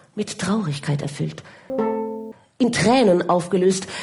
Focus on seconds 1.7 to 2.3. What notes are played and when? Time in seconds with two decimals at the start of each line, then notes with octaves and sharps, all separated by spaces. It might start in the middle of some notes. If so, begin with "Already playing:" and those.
Already playing: C4
1.78 A3 A4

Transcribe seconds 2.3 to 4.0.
In Tränen aufgelöst